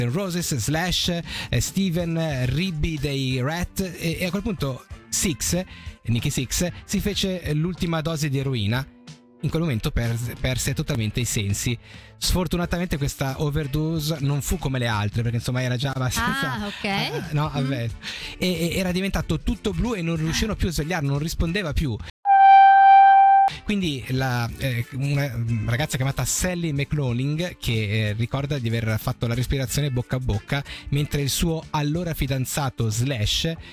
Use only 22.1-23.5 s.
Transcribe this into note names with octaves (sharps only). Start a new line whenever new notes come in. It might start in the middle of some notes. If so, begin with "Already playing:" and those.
G5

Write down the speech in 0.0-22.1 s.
N' Roses, Slash, eh, Steven, Ribby dei Rat e, e a quel punto Six, Nicky Six, si fece l'ultima dose di eroina. In quel momento perse, perse totalmente i sensi. Sfortunatamente questa overdose non fu come le altre, perché insomma era già abbastanza. Ah, ok. eh, no, Mm. E, e era diventato tutto blu e non riuscivano più a svegliare, non rispondeva più.